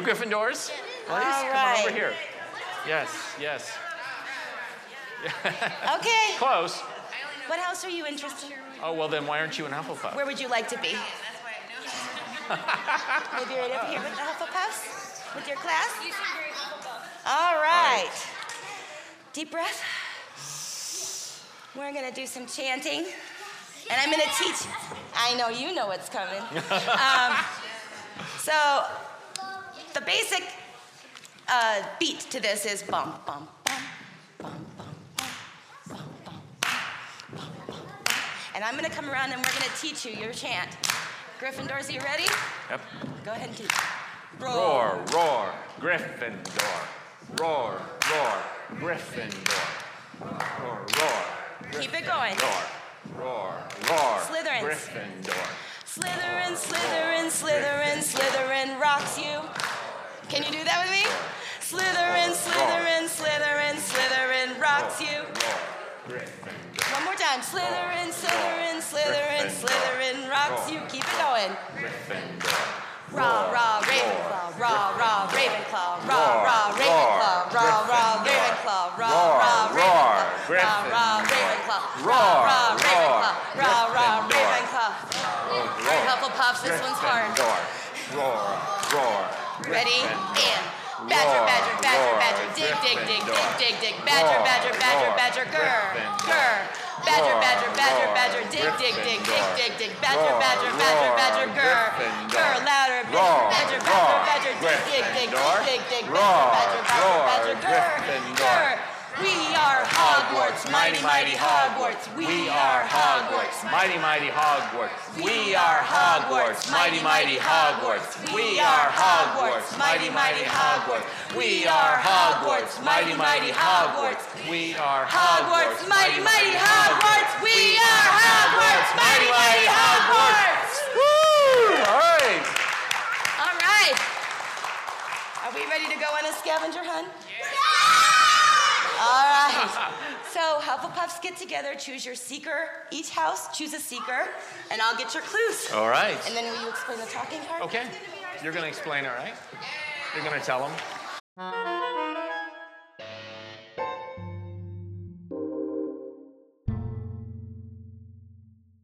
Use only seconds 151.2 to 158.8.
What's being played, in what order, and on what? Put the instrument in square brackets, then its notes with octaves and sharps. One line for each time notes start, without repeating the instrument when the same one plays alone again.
[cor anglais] F#3
A#4
F4
B4
D#4
E4
G#5
[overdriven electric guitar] C#5 E5
[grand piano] C5 A5 [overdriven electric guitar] F#5
[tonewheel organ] G2 F3
C#4 D#4 G4 A#4 C5
[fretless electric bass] F#2 A#2 A3